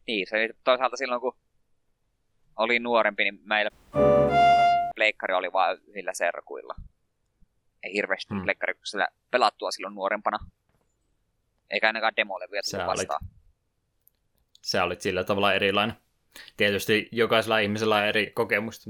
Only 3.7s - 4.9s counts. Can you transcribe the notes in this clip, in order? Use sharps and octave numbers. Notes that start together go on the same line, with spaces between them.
D2 C#3 G#3 B3 D5
F5